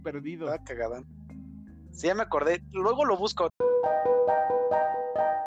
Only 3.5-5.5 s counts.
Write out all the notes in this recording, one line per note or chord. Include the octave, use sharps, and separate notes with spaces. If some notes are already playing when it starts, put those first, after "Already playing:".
B4
D#5 G5 A#5
B4
D#5 G5 A#5
B4
D#5 G5 A#5
B4
D#5 G5 A#5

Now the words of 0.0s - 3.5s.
perdido. Estaba cagadón. Sí, ya me acordé. Luego lo busco.